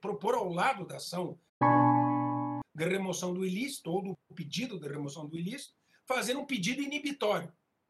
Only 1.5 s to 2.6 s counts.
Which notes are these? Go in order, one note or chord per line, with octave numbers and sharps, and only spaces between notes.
B2 D4 G#5 A5 B5 C#6